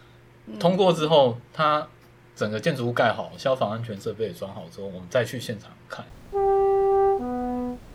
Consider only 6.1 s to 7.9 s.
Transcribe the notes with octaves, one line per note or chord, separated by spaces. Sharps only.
G4
B3